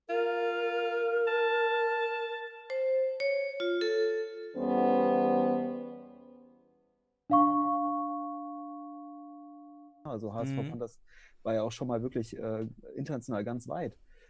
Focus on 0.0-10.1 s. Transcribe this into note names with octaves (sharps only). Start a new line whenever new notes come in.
F4 A#4
A5
C5
C#5
F4
A4
E2 E3 G3 B3 C#4 C5
D4 F5 C#6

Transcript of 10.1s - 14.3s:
Also HSV Mhm. Panthers war ja auch schon mal wirklich äh, international ganz weit.